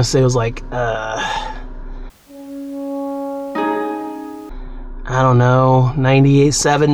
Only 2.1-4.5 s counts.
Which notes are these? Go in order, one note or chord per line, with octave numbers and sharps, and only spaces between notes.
C#4
D#4 G#4